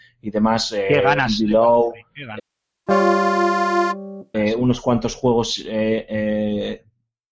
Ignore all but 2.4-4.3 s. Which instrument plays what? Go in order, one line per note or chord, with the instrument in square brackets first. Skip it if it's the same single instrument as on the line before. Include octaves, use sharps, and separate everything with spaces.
[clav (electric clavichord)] G3 C#5 [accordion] F4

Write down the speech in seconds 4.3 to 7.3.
eh, unos cuantos juegos eh, eh,